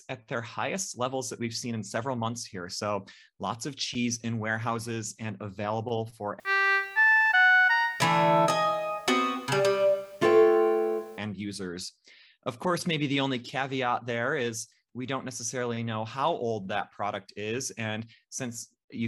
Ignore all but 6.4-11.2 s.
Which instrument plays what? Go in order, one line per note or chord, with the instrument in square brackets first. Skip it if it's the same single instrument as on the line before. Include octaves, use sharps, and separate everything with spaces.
[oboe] G4
A5
F#5
A#5
[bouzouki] D3 E3 A3
D#5 G#5
B3 C4 F#4
C#3 G3
G3
[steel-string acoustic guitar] A3 F4 A4 B4 C#5 G5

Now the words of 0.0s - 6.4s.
at their highest levels that we've seen in several months here. So lots of cheese in warehouses and available for